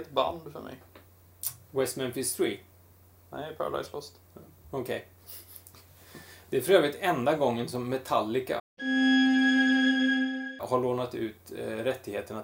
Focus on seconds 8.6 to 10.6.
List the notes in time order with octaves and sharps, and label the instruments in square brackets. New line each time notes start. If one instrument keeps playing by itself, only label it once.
[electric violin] C4 G#6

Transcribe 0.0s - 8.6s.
är ett band för mig. West Memphis 3. Nej, Paradise Lost. Okej. Det är för övrigt enda gången som Metallica